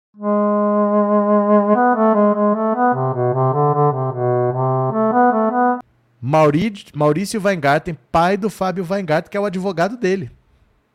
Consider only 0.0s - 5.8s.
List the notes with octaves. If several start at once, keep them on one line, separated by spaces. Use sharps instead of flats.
G#3
B3
A3
G#3
G#3
A3
B3
C3
B2
C3
D3
D3
C3
B2
C3
A3
B3
A3
B3